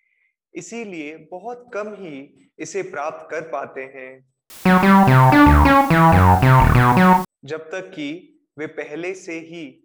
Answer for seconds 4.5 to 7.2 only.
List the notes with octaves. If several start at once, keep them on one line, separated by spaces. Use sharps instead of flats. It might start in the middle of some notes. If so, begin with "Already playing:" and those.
F#3
G3
C3
D4
D2
C#4
E3
F#2
C3
D#1
B2
F#3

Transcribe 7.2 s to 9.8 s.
जब तक कि वे पहले से ही